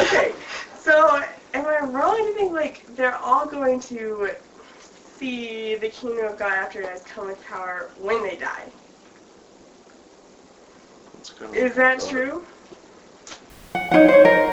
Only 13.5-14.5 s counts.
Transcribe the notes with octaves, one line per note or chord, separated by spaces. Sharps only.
F#5
D#4 F4 C#5 F#5
C5 C#5
A#4